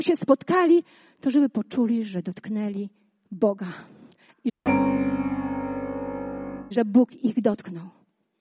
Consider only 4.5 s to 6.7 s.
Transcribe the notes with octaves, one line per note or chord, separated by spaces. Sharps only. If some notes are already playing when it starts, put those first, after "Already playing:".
G1 C4 C#4 A#5 D7